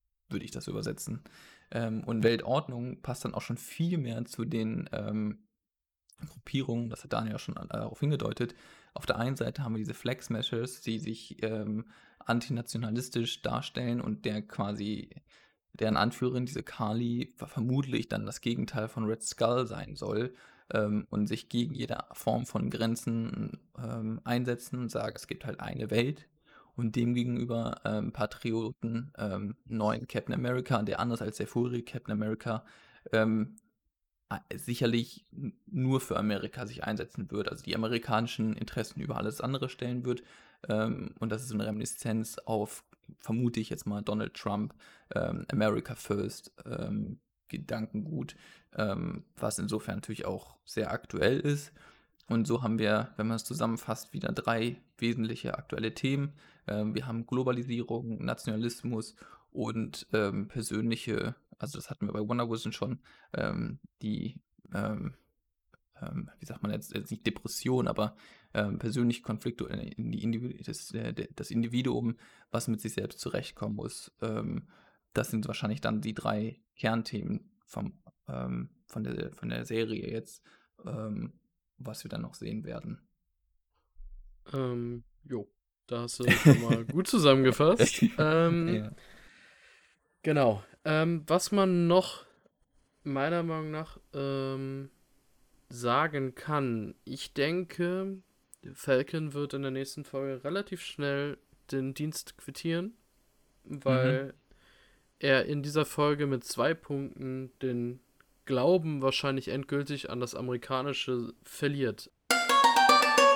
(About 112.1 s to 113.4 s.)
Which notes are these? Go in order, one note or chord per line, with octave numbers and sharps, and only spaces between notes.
F5
C#5
A#5
G5
D5
A5
C#5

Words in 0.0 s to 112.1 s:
würde ich das übersetzen. Ähm, und Weltordnung passt dann auch schon viel mehr zu den ähm, Gruppierungen, das hat Daniel schon äh, darauf hingedeutet. Auf der einen Seite haben wir diese Flag Smashers, die sich ähm, antinationalistisch darstellen und der quasi deren Anführerin, diese Kali, vermutlich dann das Gegenteil von Red Skull sein soll ähm, und sich gegen jede Form von Grenzen ähm, einsetzen und sagen, es gibt halt eine Welt und demgegenüber ähm, Patrioten, ähm, neuen Captain America, der anders als der vorige Captain America ähm, sicherlich nur für Amerika sich einsetzen wird, also die amerikanischen Interessen über alles andere stellen wird. Ähm, und das ist eine Reminiszenz auf, vermute ich jetzt mal, Donald Trump, ähm, America First, ähm, Gedankengut, ähm, was insofern natürlich auch sehr aktuell ist. Und so haben wir, wenn man es zusammenfasst, wieder drei wesentliche aktuelle Themen. Ähm, wir haben Globalisierung, Nationalismus und ähm, persönliche, also das hatten wir bei Wonder Vision schon, ähm, die, ähm, ähm, wie sagt man jetzt, jetzt nicht Depression, aber ähm, persönliche Konflikte in die Individu das, äh, das, Individuum, was mit sich selbst zurechtkommen muss. das sind wahrscheinlich dann die drei Kernthemen vom, von, der, von der Serie jetzt was wir dann noch sehen werden. Ähm, jo, da hast du schon mal gut zusammengefasst. ähm, ja. Genau. Ähm, was man noch meiner Meinung nach ähm, sagen kann, ich denke, Falcon wird in der nächsten Folge relativ schnell den Dienst quittieren, weil mhm. er in dieser Folge mit zwei Punkten den Glauben wahrscheinlich endgültig an das Amerikanische verliert.